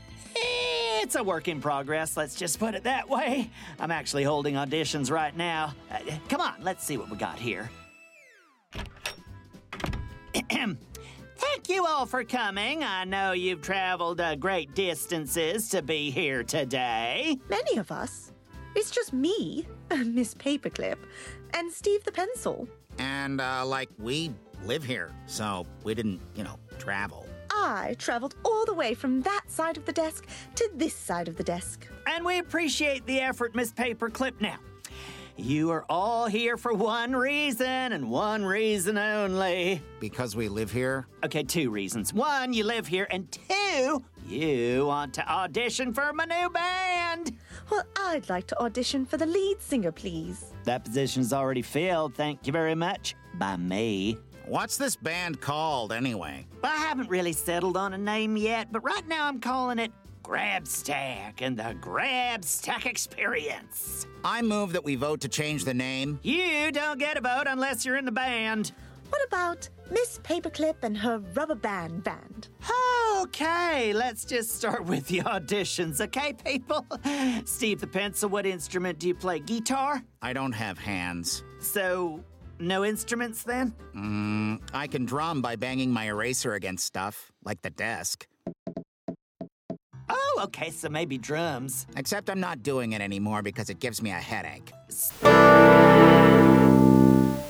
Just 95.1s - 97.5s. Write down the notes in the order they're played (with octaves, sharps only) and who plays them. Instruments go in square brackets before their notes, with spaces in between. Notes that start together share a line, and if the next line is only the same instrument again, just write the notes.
[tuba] C2 [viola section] E3 A4 A#4 [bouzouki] D4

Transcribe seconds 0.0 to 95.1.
it's a work in progress, let's just put it that way. I'm actually holding auditions right now. Uh, come on, let's see what we got here. Thank you all for coming. I know you've traveled uh, great distances to be here today. Many of us. It's just me, Miss Paperclip, and Steve the Pencil. And, uh, like, we live here, so we didn't, you know, travel. I traveled all the way from that side of the desk to this side of the desk. And we appreciate the effort, Miss Paperclip. Now, you are all here for one reason and one reason only. Because we live here? Okay, two reasons. One, you live here, and two, you want to audition for my new band. Well, I'd like to audition for the lead singer, please. That position's already filled, thank you very much, by me. What's this band called, anyway? I haven't really settled on a name yet, but right now I'm calling it Grabstack and the Grabstack Experience. I move that we vote to change the name. You don't get a vote unless you're in the band. What about Miss Paperclip and her rubber band band? Okay, let's just start with the auditions, okay, people? Steve the Pencil, what instrument do you play? Guitar? I don't have hands. So, no instruments then? Mm, I can drum by banging my eraser against stuff, like the desk. Oh, okay, so maybe drums. Except I'm not doing it anymore because it gives me a headache.